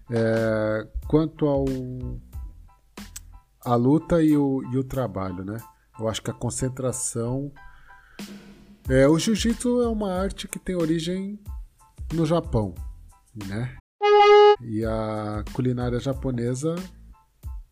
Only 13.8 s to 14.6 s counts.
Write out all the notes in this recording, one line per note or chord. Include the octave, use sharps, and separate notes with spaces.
G#4
G#4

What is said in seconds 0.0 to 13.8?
É, quanto ao a luta e o, e o trabalho, né? Eu acho que a concentração. É, o jiu-jitsu é uma arte que tem origem no Japão, né?